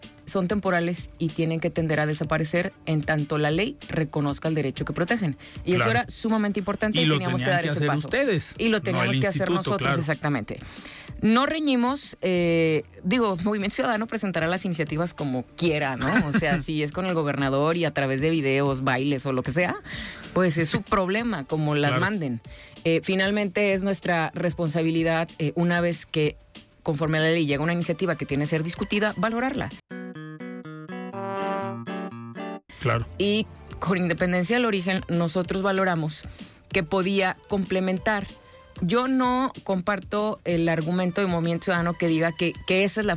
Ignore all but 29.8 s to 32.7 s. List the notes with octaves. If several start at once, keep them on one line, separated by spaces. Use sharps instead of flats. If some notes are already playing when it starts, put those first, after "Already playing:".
F#3 B3
D#3
F#3 B3
D#3
F#3 B3
A#2 G3
F#3 A3 D4 G4
A#2
F#3 A3 D4 G4
A#2
F#3 A3 D4 G4